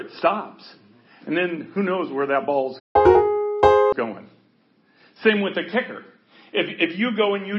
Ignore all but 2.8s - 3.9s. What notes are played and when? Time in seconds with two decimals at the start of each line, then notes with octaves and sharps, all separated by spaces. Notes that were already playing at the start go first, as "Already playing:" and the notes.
2.95 G#4 C5
3.05 F#4 A#4
3.15 G#4
3.63 G#4 C5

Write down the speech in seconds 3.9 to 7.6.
going. Same with the kicker. If, if you go and you